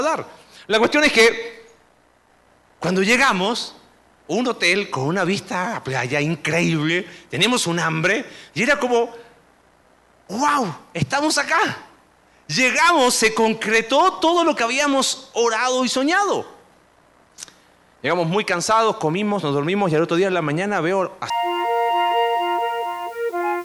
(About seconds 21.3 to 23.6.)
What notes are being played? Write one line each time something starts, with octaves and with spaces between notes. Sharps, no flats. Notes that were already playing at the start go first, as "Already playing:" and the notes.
Already playing: F5 A#5
F4
A#4
F4
A#4
F4
A#4
F4
A#4
F4 F5
G#5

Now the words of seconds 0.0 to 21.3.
dar. La cuestión es que cuando llegamos, un hotel con una vista a playa increíble, teníamos un hambre y era como, wow, estamos acá. Llegamos, se concretó todo lo que habíamos orado y soñado. Llegamos muy cansados, comimos, nos dormimos y al otro día en la mañana veo a